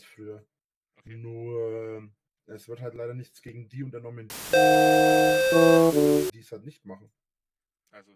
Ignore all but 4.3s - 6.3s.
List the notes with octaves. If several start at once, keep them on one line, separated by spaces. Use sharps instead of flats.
D#3 C5 F5 F#5
E3 C#6
D3 F#4